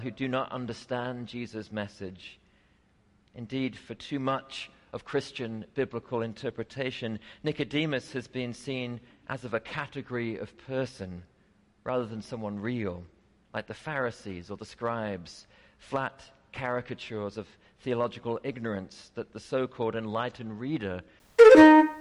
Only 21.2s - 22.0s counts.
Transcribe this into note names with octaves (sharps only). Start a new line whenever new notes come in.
A#4
A4
C5
D#4